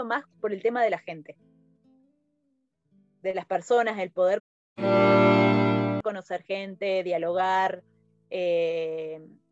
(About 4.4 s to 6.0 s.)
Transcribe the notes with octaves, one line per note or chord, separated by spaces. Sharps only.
A#2 G3 D4 E4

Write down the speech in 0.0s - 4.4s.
más por el tema de la gente, de las personas, el poder